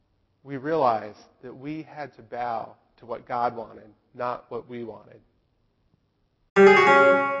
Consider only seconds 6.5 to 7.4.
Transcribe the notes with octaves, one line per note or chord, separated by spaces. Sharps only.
G3
G#4
F#4
C#4